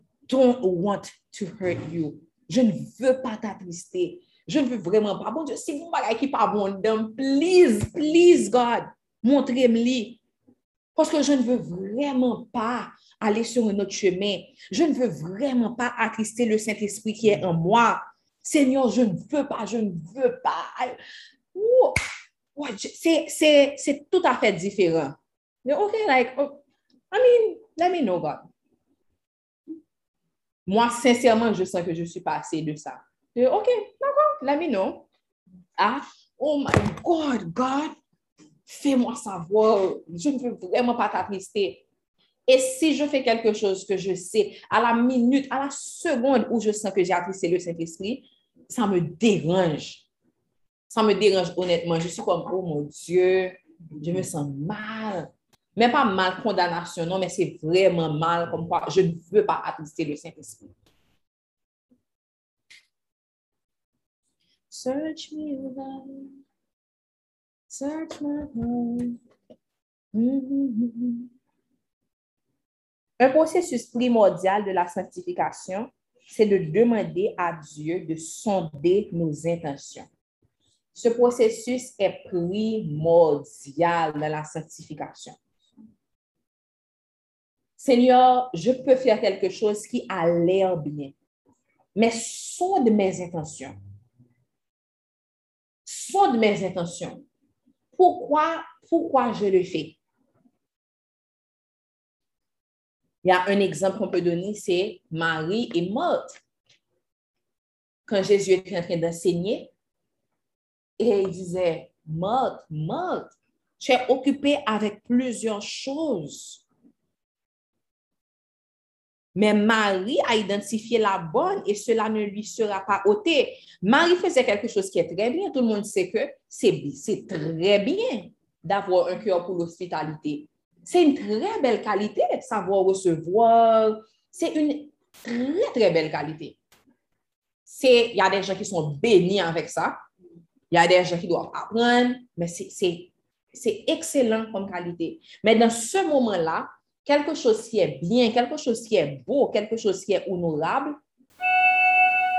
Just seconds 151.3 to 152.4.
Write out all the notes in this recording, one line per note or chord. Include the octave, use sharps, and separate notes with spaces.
F#5 E7